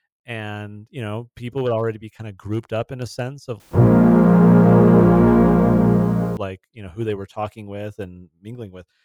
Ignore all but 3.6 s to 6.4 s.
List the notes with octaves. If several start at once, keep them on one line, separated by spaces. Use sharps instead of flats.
A#1 F3 G#3 A#3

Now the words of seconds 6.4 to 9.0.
like you know who they were talking with and mingling with.